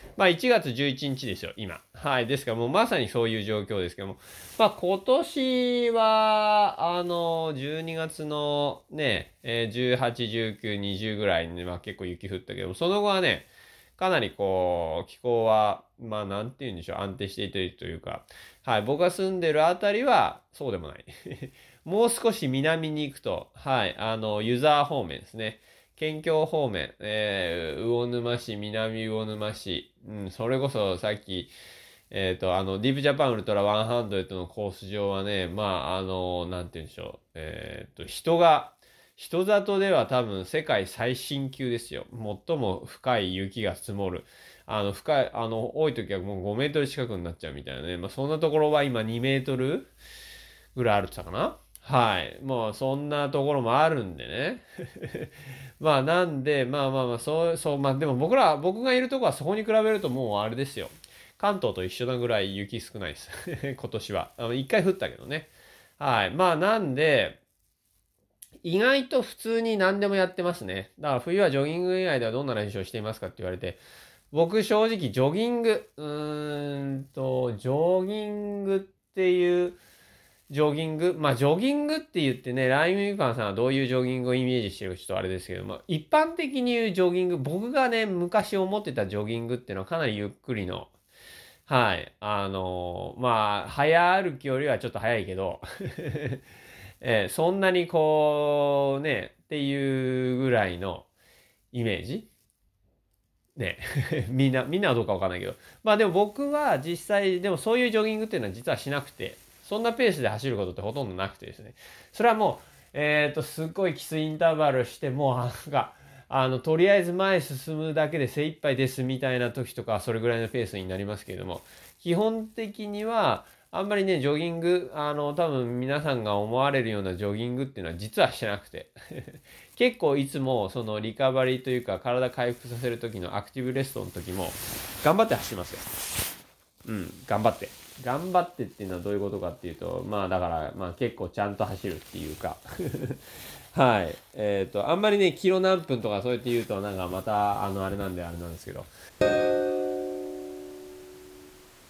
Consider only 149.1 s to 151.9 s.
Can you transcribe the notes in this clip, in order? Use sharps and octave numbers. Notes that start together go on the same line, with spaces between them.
D4 F#4 C5 D#5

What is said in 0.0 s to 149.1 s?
まあ1月11日ですよ、今。はい。ですからもうまさにそういう状況ですけども、まあ今年は、あの、12月のね、18、19、20ぐらいにね、まあ結構雪降ったけども、その後はね、かなりこう、気候は、まあなんて言うんでしょう、安定していてるというか、はい、僕が住んでるあたりは、そうでもない。もう少し南に行くと、はい、あの、湯沢方面ですね。県境方面、えー、魚沼市、南魚沼市、うん、それこそさっき、えっ、ー、と、あの、ディープジャパンウルトラ100のコース上はね、まあ、あの、なんて言うんでしょう、えっ、ー、と、人が、人里では多分世界最新級ですよ。最も深い雪が積もる。あの、深い、あの、多い時はもう5メートル近くになっちゃうみたいなね。まあ、そんなところは今2メートル ぐらいあるって言ったかなはい。もうそんなところもあるんでね。まあなんで、まあまあまあ、そう、そう、まあでも僕ら、僕がいるとこはそこに比べるともうあれですよ。関東と一緒なぐらい雪少ないです。今年は。あの、一回降ったけどね。はい。まあなんで、意外と普通に何でもやってますね。だから冬はジョギング以外ではどんな練習をしていますかって言われて、僕正直ジョギング、うーんと、ジョギングっていう、ジョギングまあ、ジョギングって言ってね、ライムユーカンさんはどういうジョギングをイメージしてるかちょっとあれですけど、まあ、一般的に言うジョギング、僕がね、昔思ってたジョギングっていうのはかなりゆっくりの、はい、あのー、まあ、早歩きよりはちょっと早いけどえー、そんなにこう、ね、っていうぐらいのイメージ？ねみんな、みんなはどうかわかんないけど。まあでも僕は実際、でもそういうジョギングっていうのは実はしなくて、そんなペースで走ることってほとんどなくてですね。それはもう、えっ、ー、と、すっごいきついインターバルして、もうなんか、あの、とりあえず前進むだけで精一杯ですみたいな時とか、それぐらいのペースになりますけれども、基本的には、あんまりね、ジョギング、あの、多分皆さんが思われるようなジョギングっていうのは実はしてなくて。結構いつもそのリカバリーというか体回復させる時のアクティブレストの時も頑張って走りますよ。うん、頑張って。頑張ってっていうのはどういうことかっていうと、まあだから、まあ結構ちゃんと走るっていうかはい。えっ、ー、と、あんまりね、キロ何分とかそうやって言うとなんかまた、あの、あれなんであれなんですけど、